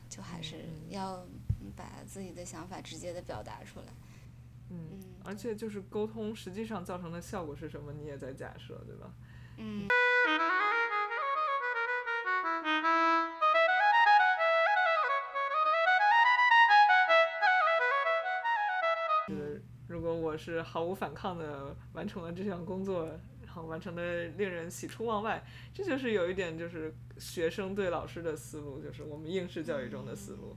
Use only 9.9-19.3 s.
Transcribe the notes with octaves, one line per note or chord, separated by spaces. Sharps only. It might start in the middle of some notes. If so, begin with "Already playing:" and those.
Already playing: B4
D#4
E4
F#4
G#4
A#4
G#4
A#4
D#5
C#5
D#5
C#5
B4
A#4
B4
A#4
F#4
E4
D#4
E4
D#5
E5
F#5
G#5
A#5
G#5
F#5
E5
G#5
F#5
E5
D#5
B4
C#5
C#5
C#5
D#5
D#5
E5
F#5
G#5
A#5
B5
B5
A#5
G#5
F#5
E5
G#5
F#5
D#5
E5
B4
C#5
E5
F#5
A#5
G#5
F#5
E5
E5
D#5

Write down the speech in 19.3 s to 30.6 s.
觉得如果我是毫无反抗的完成了这项工作。然后完成的令人喜出望外，这就是有一点就是学生对老师的思路，就是我们应试教育中的思路。